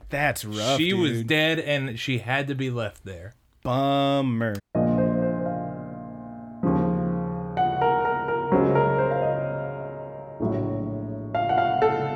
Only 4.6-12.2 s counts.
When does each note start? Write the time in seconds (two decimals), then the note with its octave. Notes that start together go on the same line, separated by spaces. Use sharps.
4.75 A#1 A#2 F3 D#5
4.98 C5
5.22 C5
5.46 F5
6.63 D#2 C#3 F3
7.57 F#5
7.81 A#4
8.05 A#4
8.28 A#4
8.52 C#2 C#3 F#3 C5
8.75 A#4
8.98 C5
9.11 F5
9.22 D#5
10.40 A#1 A2 F#3
11.35 F5
11.49 F#5
11.58 F5
11.82 A4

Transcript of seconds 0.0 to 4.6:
that's rough. she was dead, and she had to be left there. bummer.